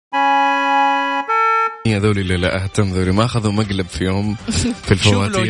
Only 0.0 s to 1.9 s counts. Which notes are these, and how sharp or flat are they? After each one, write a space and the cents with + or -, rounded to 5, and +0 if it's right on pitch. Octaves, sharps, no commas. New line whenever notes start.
C#4 +0 G#5 +5 B5 +0
A4 +40 G#5 +30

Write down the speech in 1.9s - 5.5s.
ذولي اللي لا أهتم ذولي ما أخذوا مقلب في يوم في شوف الفواتير لو دي.